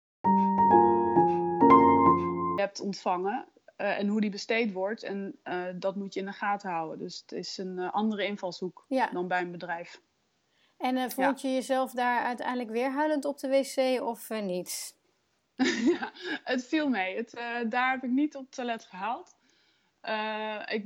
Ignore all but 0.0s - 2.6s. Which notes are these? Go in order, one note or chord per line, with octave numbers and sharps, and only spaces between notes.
G3 A#5
A#5
A#3 F4 G#5
F3 G#5
A#3 C#4 A#5
C6
A#5
F3 C6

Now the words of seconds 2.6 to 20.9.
hebt ontvangen uh, en hoe die besteed wordt. En dat moet je in de gaten houden. Dus het is een andere invalshoek ja. dan bij een bedrijf. En vond ja. je jezelf daar uiteindelijk weer huilend op de wc of niet? ja, het viel mee. Het, daar heb ik niet op het toilet gehaald. ik